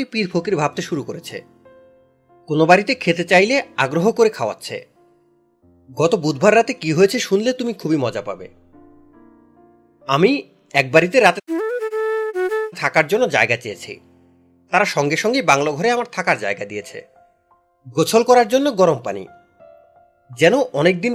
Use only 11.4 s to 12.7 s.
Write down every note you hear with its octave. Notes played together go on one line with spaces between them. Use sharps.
E4
A4
B4
A4
A4
F#4
A4